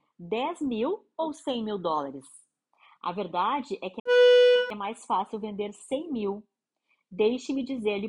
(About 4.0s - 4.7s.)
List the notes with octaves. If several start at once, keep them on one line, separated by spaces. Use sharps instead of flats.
B4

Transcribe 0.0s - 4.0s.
10 mil ou 100 mil dólares? A verdade é que